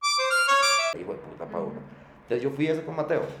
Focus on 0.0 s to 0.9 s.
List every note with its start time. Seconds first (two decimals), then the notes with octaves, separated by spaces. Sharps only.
0.03 D6
0.18 C5
0.31 F6
0.48 C#5
0.63 D6
0.78 E5